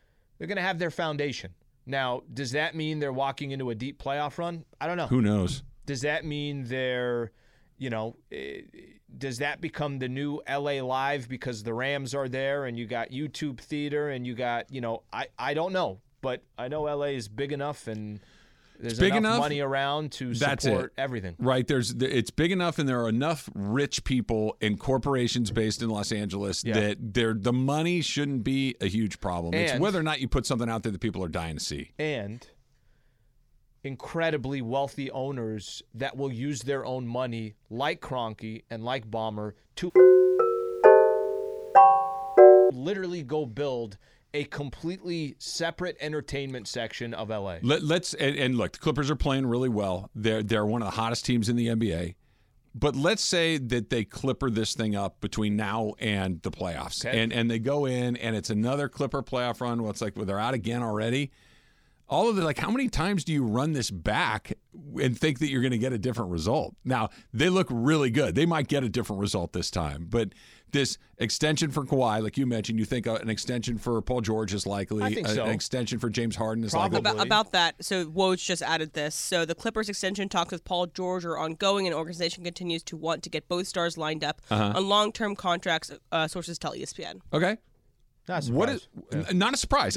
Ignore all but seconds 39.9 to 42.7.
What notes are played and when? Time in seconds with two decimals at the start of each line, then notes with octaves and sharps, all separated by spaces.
39.95 F#4 C5
40.39 A#4
40.84 G4 A4 C5 D#5 A5
41.75 C#5 G5 B5 C#6
42.37 F#4 A#4 D5 F#5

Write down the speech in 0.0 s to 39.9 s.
they're going to have their foundation. Now, does that mean they're walking into a deep playoff run? I don't know. who knows? Does that mean they're, you know, eh, does that become the new LA Live because the Rams are there and you got YouTube theater and you got, you know, I, I don't know, but I know LA is big enough and there's big enough, enough. money around to That's support it. everything. Right. There's it's big enough, and there are enough rich people and corporations based in Los Angeles Yeah. that there the money shouldn't be a huge problem. it's whether or not you put something out there that people are dying to see. and incredibly wealthy owners that will use their own money, like Kroenke and like Ballmer, to